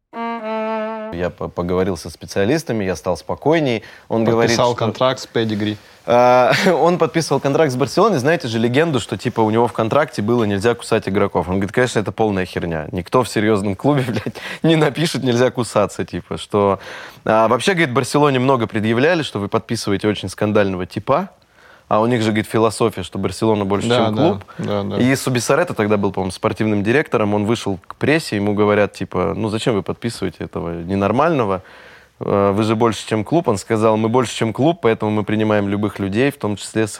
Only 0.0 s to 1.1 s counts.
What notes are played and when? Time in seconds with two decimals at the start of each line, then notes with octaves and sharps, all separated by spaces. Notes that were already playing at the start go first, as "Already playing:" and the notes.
0.14 A#3
0.43 A3